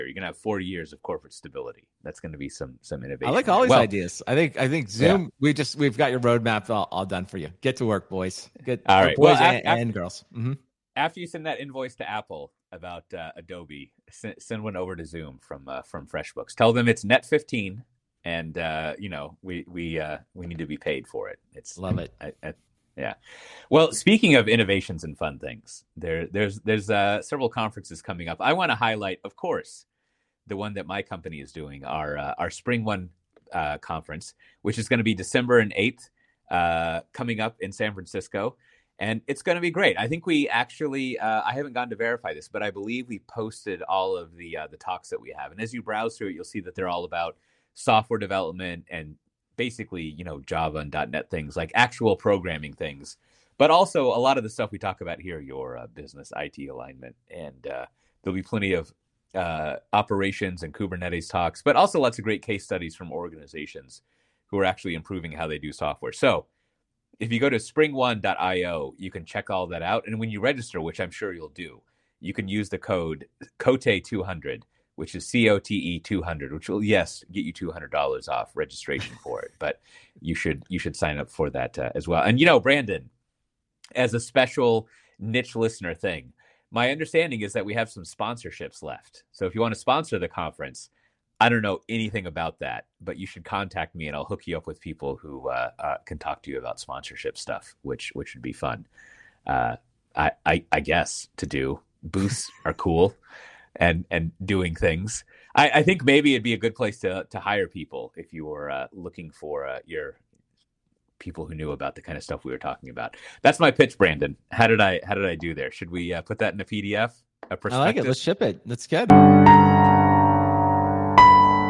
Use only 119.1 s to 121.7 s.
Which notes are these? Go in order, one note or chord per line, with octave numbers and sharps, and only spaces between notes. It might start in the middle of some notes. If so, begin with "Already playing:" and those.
Already playing: G2 D3 G3 C#4 F#5
A#5
B5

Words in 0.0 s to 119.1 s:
You're going to have four years of corporate stability. That's going to be some some innovation. I like all these well, ideas. I think I think Zoom. Yeah. We just we've got your roadmap all, all, done for you. Get to work, boys. Get all right, boys well, and, after, and, girls. Mm-hmm after you send that invoice to Apple about uh, Adobe, send, send, one over to Zoom from uh, from FreshBooks. Tell them it's net fifteen, and uh, you know we we uh, we need to be paid for it. It's love it. I, I, yeah. Well, speaking of innovations and fun things, there there's there's uh, several conferences coming up. I want to highlight, of course, the one that my company is doing, our uh, our Spring One conference, which is going to be December and eighth, coming up in San Francisco and it's going to be great. I think we actually uh, I haven't gone to verify this, but I believe we posted all of the uh, the talks that we have. And as you browse through it, you'll see that they're all about software development and basically you know Java and .NET things like actual programming things, but also a lot of the stuff we talk about here, your uh, business IT alignment, and uh, there'll be plenty of uh, operations and Kubernetes talks, but also lots of great case studies from organizations who are actually improving how they do software. So if you go to spring1.io, you can check all that out. And when you register, which I'm sure you'll do, you can use the code COTE200, which is C O T E 200, which will, yes, get you $200 off registration for it. But you should you should sign up for that uh, as well. And, you know, Brandon, as a special niche listener thing, my understanding is that we have some sponsorships left. So if you want to sponsor the conference, I don't know anything about that, but you should contact me and I'll hook you up with people who uh, uh, can talk to you about sponsorship stuff, which which would be fun. Uh, I, I, I guess to do booths are cool, and and doing things. I, I think maybe it'd be a good place to to hire people if you were uh, looking for uh, your people who knew about the kind of stuff we were talking about. That's my pitch, Brandon. How did I how did I do there? Should we uh, put that in a PDF? I like it. Let's ship it. That's good.